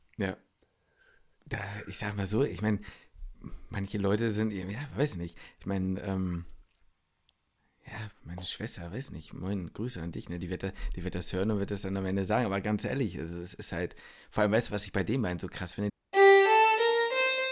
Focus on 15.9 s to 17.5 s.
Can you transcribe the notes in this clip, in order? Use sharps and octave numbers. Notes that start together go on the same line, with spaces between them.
G4
A4
A#4
C5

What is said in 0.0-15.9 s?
Ja. Da, ich sag mal so, ich meine, manche Leute sind, ja, weiß nicht, ich meine, ähm, ja, meine Schwester, weiß nicht, moin, Grüße an dich, ne? Die wird, da, die wird das hören und wird das dann am Ende sagen. Aber ganz ehrlich, also es ist halt, vor allem, weißt du, was ich bei den beiden so krass finde?